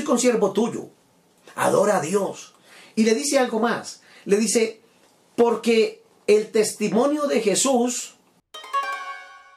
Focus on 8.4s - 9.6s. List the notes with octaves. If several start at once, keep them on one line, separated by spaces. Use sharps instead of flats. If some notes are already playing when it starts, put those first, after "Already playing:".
D#5
C6
C#5
G5
F#5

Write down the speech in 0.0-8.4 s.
consiervo tuyo. Adora a Dios. Y le dice algo más. Le dice, porque el testimonio de Jesús